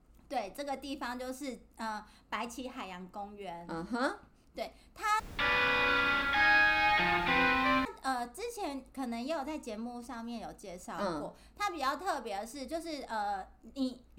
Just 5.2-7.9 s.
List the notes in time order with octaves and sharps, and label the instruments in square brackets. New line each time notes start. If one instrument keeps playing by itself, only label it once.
[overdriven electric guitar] C#4 D5 [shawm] B4
[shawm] D#4 [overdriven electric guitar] G#5
[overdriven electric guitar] F3
[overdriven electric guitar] C4 [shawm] B4
[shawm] D5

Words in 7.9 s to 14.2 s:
呃之前可能也有在节目上面有介绍过，嗯、它比较特别的是就是呃你。